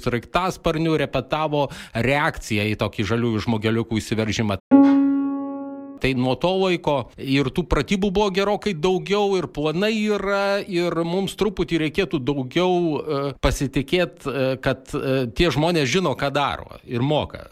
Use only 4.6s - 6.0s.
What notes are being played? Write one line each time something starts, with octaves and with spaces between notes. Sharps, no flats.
C#4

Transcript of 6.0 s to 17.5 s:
Tai nuo to laiko ir tų pratybų buvo gerokai daugiau ir planai yra ir mums truputį reikėtų daugiau e, pasitikėti, kad kad e, tie žmonės žino, ką daro ir moka.